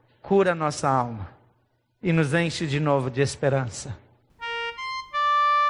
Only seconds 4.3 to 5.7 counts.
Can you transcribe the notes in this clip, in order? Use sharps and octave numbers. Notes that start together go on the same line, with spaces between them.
A#4
C6
D5